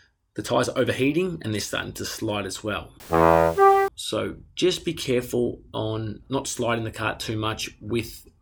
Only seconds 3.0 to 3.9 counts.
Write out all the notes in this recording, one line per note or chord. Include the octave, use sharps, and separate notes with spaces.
E2
G4